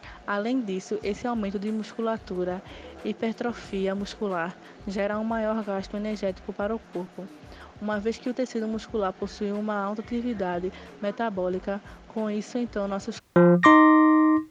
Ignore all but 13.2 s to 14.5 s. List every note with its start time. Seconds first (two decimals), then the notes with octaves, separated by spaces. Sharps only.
13.36 F3
13.63 D#4 C6 D6 A#6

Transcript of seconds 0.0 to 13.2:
Além disso, esse aumento de musculatura, hipertrofia muscular, gera um maior gasto energético para o corpo. Uma vez que o tecido muscular possui uma alta atividade metabólica, com isso então nossos